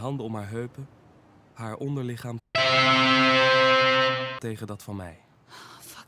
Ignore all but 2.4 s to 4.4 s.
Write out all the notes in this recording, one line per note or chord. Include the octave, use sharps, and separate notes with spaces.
C4 E5